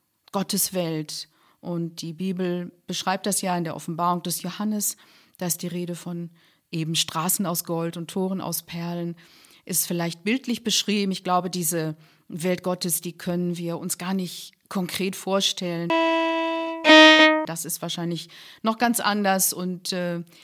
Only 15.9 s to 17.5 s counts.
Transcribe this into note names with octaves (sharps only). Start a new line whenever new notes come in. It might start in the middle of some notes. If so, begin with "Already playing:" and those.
Already playing: E4
D#4